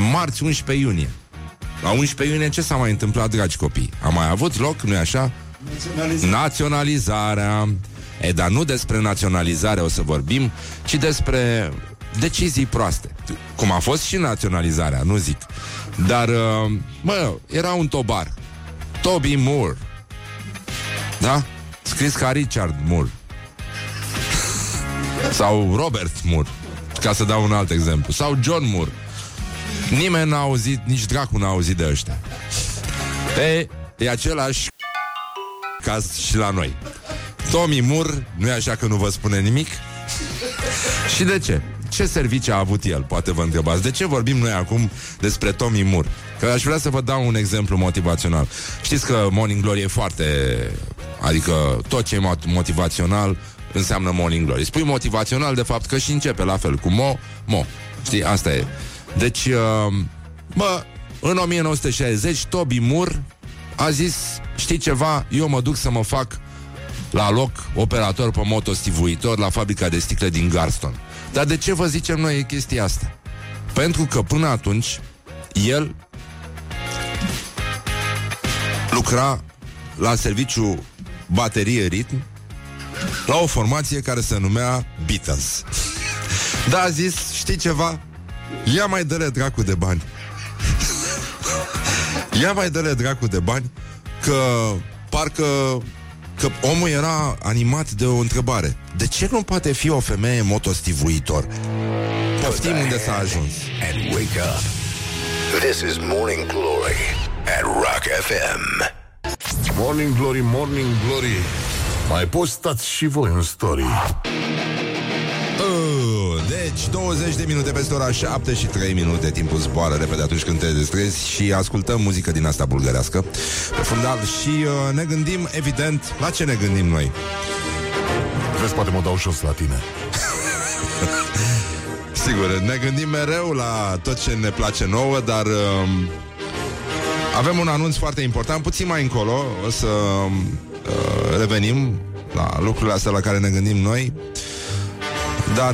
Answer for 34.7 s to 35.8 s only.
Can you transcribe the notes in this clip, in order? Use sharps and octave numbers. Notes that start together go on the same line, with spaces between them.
F5 D6 A6 C#7 F#7
F#5 G#5 D6 F#6 C7
C6 D6 D#6 F7
G4 B5
G5 E6 F#6 B6 D#7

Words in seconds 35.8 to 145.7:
caz și la noi. Tommy Moore, nu e așa că nu vă spune nimic? Și de ce? Ce servicii a avut el? Poate vă întrebați. De ce vorbim noi acum despre Tommy Moore? Că aș vrea să vă dau un exemplu motivațional. Știți că Morning Glory e foarte... Adică tot ce e motivațional înseamnă Morning Glory. Spui motivațional, de fapt, că și începe la fel, cu mo, mo. Știi, asta e. Deci, uh, bă, în 1960, Toby Moore a zis, știi ceva, eu mă duc să mă fac la loc operator pe motostivuitor la fabrica de sticle din Garston. Dar de ce vă zicem noi chestia asta? Pentru că până atunci el lucra la serviciu baterie ritm la o formație care se numea Beatles. Da, a zis, știi ceva? Ia mai dă dracu de bani. Ia mai dă dracu de bani Că parcă Că omul era animat de o întrebare. De ce nu poate fi o femeie motostivuitor? Poftim unde s-a ajuns. And wake up. This is Morning Glory At Rock FM Morning Glory, Morning Glory. Mai poți stați și voi în story deci, 20 de minute peste ora 7 și 3 minute. Timpul zboară repede atunci când te distrezi Și ascultăm muzică din asta bulgărească. Pe fundal Și uh, ne gândim, evident, la ce ne gândim noi. Vezi, poate mă dau jos la tine. Sigur, ne gândim mereu la tot ce ne place nouă Dar uh, avem un anunț foarte important. Puțin mai încolo O să uh, revenim la lucrurile astea la care ne gândim noi dar